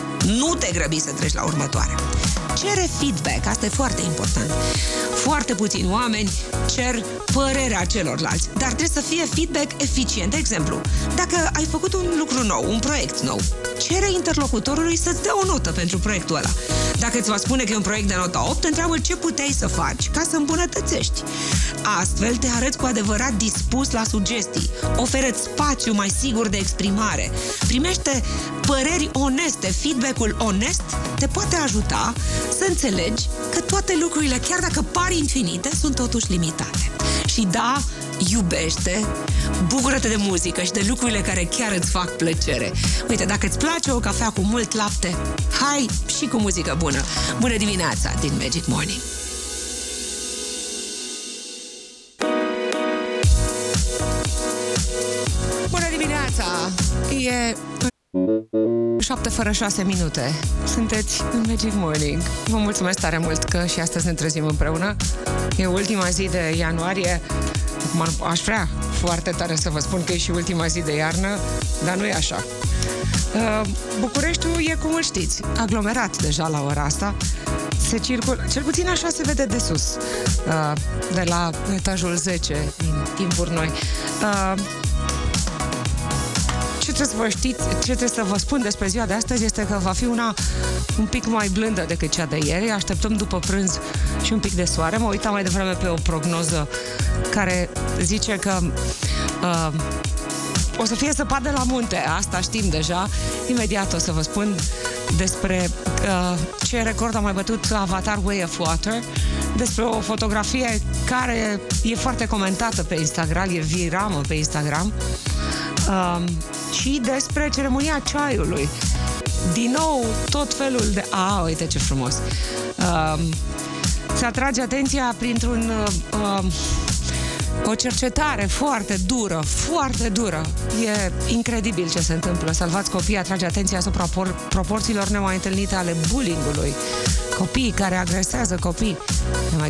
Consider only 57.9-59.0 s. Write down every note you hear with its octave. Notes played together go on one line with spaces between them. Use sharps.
F#2
A2
A2
A#2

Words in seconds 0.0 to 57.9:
Nu te grăbi să treci la următoarea. Cere feedback, asta e foarte important. Foarte puțini oameni cer părerea celorlalți, dar trebuie să fie feedback eficient. De exemplu, dacă ai făcut un lucru nou, un proiect nou, cere interlocutorului să-ți dea o notă pentru proiectul ăla. Dacă îți va spune că e un proiect de nota 8, întreabă ce puteai să faci ca să îmbunătățești. Astfel te arăți cu adevărat dispus la sugestii. oferă spațiu mai sigur de exprimare. Primește păreri oneste. Feedback-ul onest te poate ajuta să înțelegi că toate lucrurile, chiar dacă par infinite, sunt totuși limitate. Și da, iubește, bucură-te de muzică și de lucrurile care chiar îți fac plăcere. Uite, dacă îți place o cafea cu mult lapte, hai și cu muzică bună. Bună dimineața din Magic Morning! E